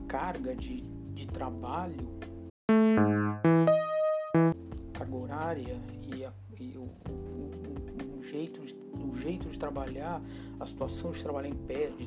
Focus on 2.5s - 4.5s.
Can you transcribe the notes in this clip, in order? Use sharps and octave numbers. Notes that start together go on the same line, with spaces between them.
A3
G#2
E3
D#5
E3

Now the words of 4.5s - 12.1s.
carga horária e, a, e o jeito de o jeito de trabalhar, a situação de trabalhar em pé, de